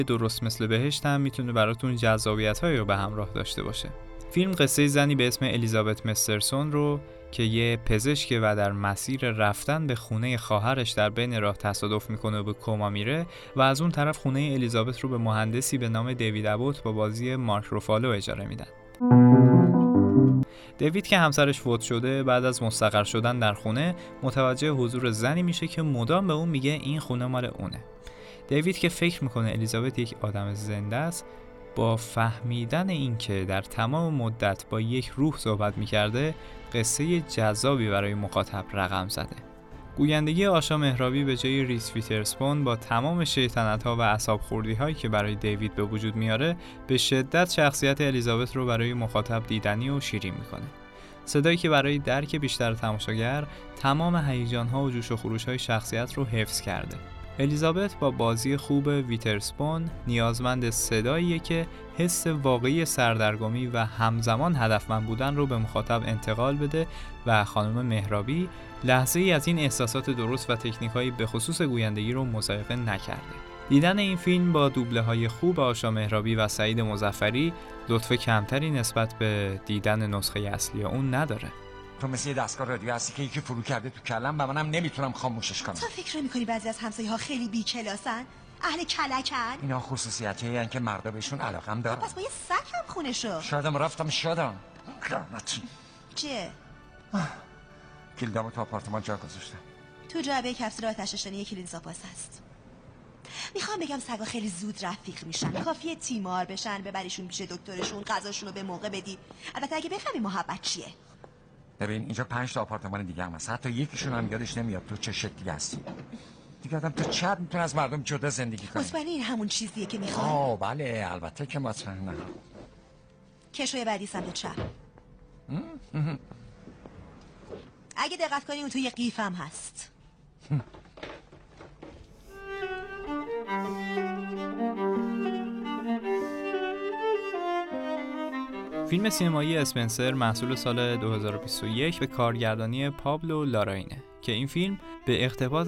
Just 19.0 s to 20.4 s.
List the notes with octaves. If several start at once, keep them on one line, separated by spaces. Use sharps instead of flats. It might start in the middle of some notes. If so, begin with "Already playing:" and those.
Already playing: B3
B2
C3
F3
B3
G2
C3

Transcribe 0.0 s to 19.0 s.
درست مثل بهشت هم می‌تونه براتون جذابیت رو به همراه داشته باشه. فیلم قصه زنی به اسم الیزابت مسترسون رو که یه پزشک و در مسیر رفتن به خونه خواهرش در بین راه تصادف می‌کنه و به کما میره و از اون طرف خونه الیزابت رو به مهندسی به نام دیوید ابوت با بازی مارک روفالو اجاره میدن.